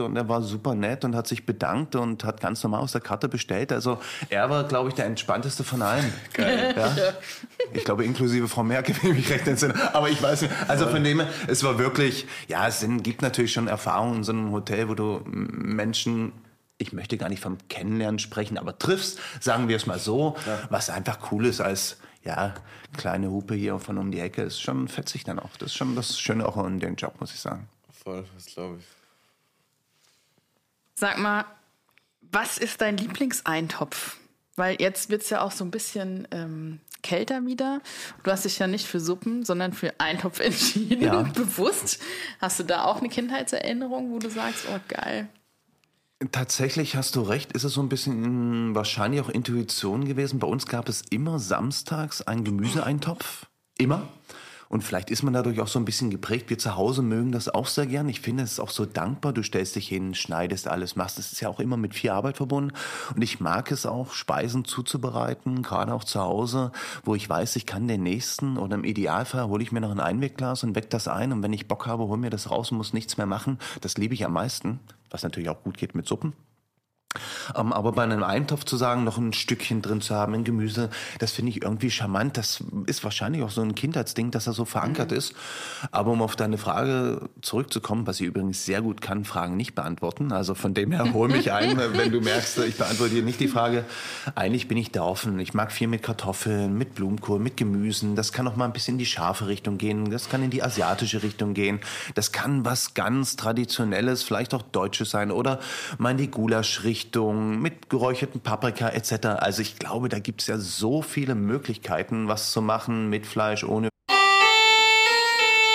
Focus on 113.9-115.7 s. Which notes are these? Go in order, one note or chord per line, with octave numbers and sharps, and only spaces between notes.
G4
A4
A#4
A4